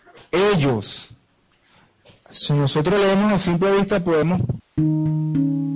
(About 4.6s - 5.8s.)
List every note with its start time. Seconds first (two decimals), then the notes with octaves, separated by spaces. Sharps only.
4.78 D#3 D#4
5.06 D#3
5.35 C#4